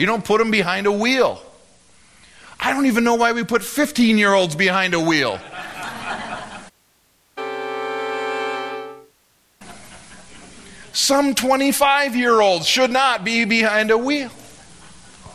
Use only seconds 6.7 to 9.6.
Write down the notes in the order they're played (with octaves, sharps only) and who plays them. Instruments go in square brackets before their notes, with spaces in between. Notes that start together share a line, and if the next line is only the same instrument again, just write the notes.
[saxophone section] C3 C#4 G4 A4